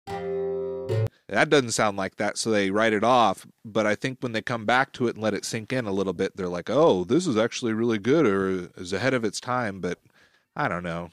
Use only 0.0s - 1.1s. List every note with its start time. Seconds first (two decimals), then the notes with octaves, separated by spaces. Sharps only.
0.07 F2 G4
0.89 A2 C3 D#3 F#3 F#4 A4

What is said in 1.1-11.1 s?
That doesn't sound like that, so they write it off. But I think when they come back to it and let it sink in a little bit, they're like, "Oh, this is actually really good," or is ahead of its time. But I don't know.